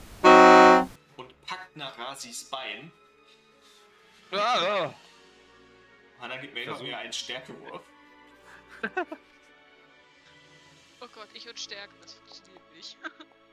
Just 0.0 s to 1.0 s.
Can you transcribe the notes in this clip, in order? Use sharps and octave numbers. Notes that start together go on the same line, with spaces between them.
F#3 C4 D#4 F#4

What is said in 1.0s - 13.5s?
und packt nach Rasis Bein. Ah, ah. Und dann gibt mir wieder einen Stärkewurf. Oh Gott, ich würde stärken, das funktioniert nicht.